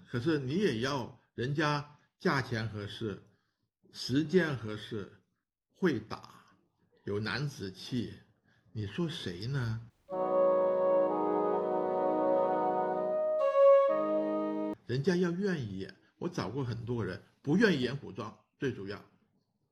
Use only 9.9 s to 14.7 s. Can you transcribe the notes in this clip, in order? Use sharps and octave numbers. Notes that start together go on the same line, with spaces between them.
G#2 D#3 F#3 B3 D#4 C#5
G#4
C#5
F#5
D#5
C#5
D#3 G#3 D#4 D#5
D#5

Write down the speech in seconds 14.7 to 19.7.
人家要愿意演。我找过很多人，不愿意演古装，最主要，